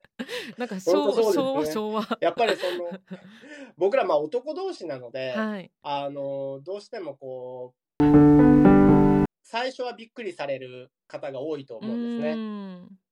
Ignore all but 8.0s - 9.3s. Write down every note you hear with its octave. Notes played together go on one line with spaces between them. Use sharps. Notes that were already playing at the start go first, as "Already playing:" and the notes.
Already playing: D3
D3
B3
G3
D3